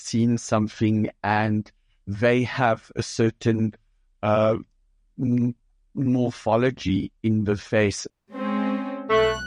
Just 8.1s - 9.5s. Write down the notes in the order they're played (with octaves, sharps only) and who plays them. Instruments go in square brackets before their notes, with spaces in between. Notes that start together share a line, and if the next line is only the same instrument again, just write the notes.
[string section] G#3 C4 C#4
[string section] B1 F#6 [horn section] A3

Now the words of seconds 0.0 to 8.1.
seen something and they have a certain uh, morphology in the face.